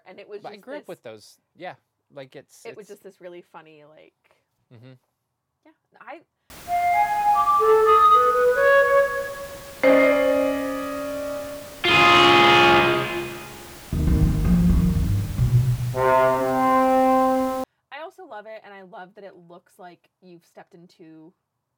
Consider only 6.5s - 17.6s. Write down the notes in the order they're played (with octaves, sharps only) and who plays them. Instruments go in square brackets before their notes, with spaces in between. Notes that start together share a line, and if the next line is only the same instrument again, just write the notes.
[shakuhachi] F5
G#5
D6
A4
D#6
B4
B4
C#5
[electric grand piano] C#4 D5 D#5 [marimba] C5
[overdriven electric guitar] F4 G#4
[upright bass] D#2
D#3
A#3
F3
D#3
G2
B2
[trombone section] C3
C4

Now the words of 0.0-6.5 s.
And it was I grew this, up with those. Yeah, like it's. it was just this really funny like Mm-hmm. yeah i